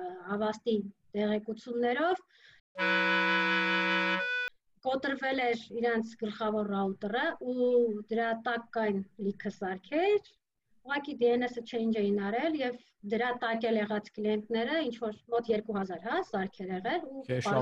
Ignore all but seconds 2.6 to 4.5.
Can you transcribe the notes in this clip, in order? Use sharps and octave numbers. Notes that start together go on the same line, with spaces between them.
F#3 E4 B4
B4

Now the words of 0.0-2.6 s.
ավաստի տեղեկություններով